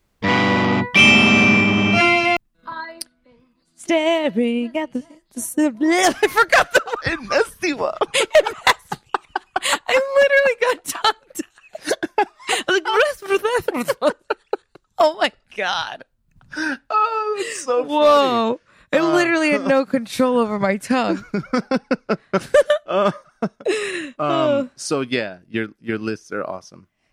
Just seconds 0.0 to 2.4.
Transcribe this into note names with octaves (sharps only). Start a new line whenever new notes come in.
G2 B2 B4
D2 G#2 G3 B3 D7 E7 G7
F4 F5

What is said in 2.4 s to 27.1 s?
I've been staring at the, the I forgot the. It messed you up. I literally got tongue tied. I was like, oh my god. Oh, that's so funny. Whoa. I Uh. literally had no control over my tongue. Um, so yeah, your your lists are awesome.